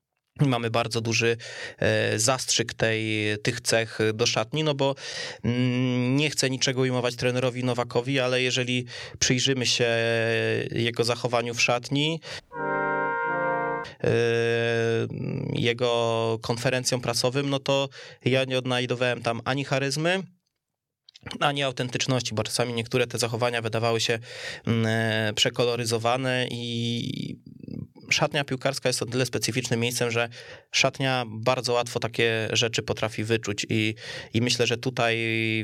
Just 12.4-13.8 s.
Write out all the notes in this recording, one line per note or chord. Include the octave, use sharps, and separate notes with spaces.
D3 G3 C4 A#4 C5
D3 F3 A#3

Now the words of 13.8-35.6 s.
e, jego konferencjom prasowym, no to ja nie odnajdowałem tam ani charyzmy, ani autentyczności, bo czasami niektóre te zachowania wydawały się mm, e, przekoloryzowane i szatnia piłkarska jest o tyle specyficznym miejscem, że szatnia bardzo łatwo takie rzeczy potrafi wyczuć i, i myślę, że tutaj